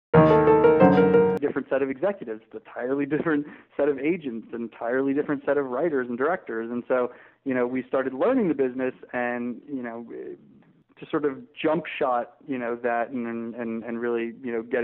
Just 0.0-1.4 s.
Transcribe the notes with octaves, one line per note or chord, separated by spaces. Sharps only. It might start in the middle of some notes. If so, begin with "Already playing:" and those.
D#2 D#3 A#4
A4
A4
A#4
F#2 D3 C5
A#4
A#4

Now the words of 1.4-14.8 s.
different set of executives, an entirely different set of agents, an entirely different set of writers and directors. And so, you know, we started learning the business, and you know, to sort of jump shot, you know, that and and and really, you know, get